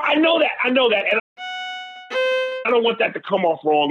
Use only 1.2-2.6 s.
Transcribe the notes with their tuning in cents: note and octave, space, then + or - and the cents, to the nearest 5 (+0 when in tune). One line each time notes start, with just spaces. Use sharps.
F#5 -5
C5 -20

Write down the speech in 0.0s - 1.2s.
I know that. I know that. And